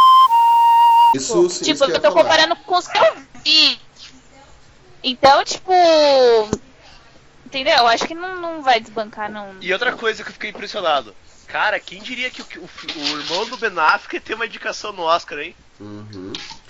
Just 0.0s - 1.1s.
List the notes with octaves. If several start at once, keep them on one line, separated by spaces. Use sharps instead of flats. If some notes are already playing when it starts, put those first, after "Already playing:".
Already playing: C6
A#5